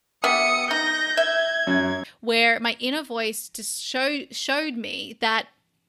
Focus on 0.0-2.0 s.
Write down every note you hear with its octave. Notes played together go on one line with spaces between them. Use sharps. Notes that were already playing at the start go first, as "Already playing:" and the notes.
B3 G4 E5 D#6 C#7
D#4 G6 A#6
E5 G#6
F#2